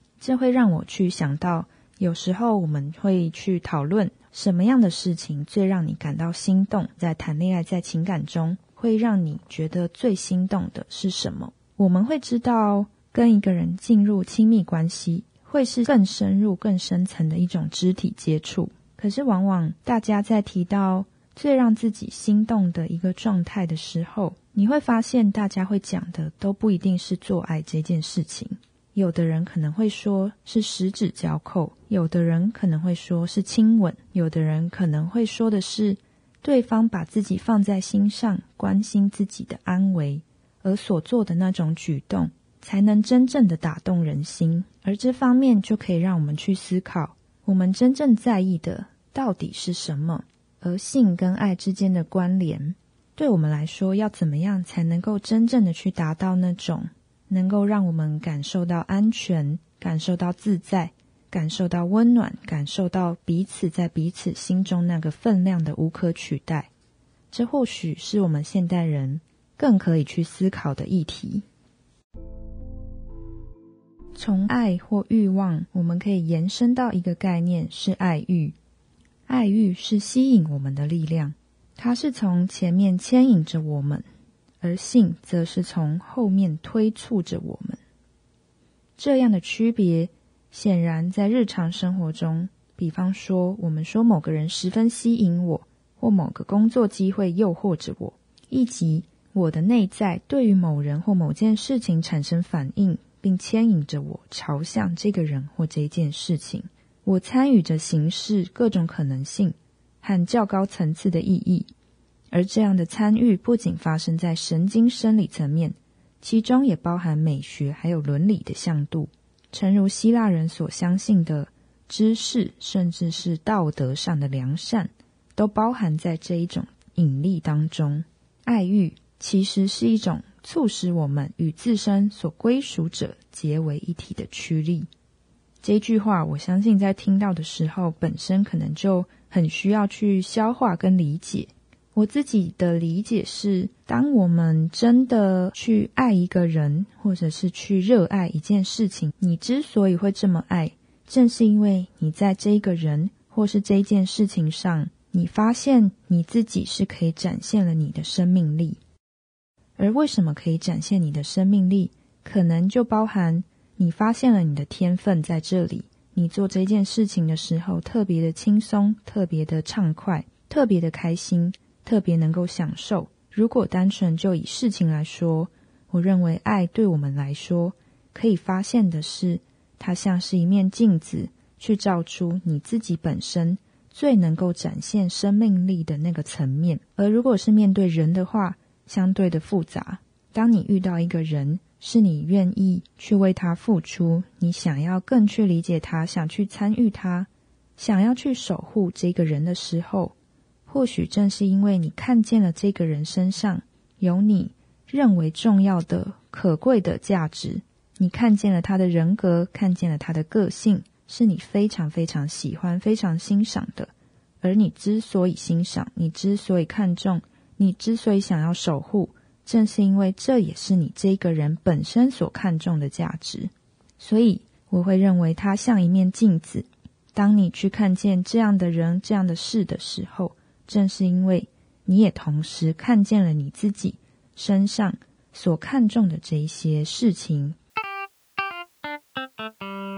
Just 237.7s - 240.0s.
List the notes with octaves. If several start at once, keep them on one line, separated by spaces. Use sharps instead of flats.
A4
G4
G4
F4
D4
C4
A3
G3